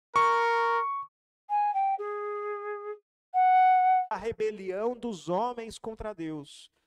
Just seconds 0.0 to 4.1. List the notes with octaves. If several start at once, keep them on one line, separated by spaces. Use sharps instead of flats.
A#4 C#6
G#5
G5
G#4
F#5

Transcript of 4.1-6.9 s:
a rebelião dos homens contra Deus,